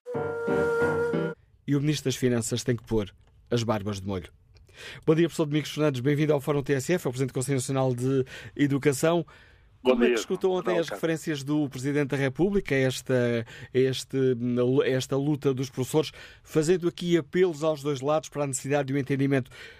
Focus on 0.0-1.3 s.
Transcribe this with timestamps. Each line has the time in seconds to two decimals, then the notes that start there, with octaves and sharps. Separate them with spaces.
0.06 B4
0.14 A1 G2 D3 A#4
0.47 F1 E2 C3 D#3 G3
0.80 G1 F#2 D#3
1.13 E3 G3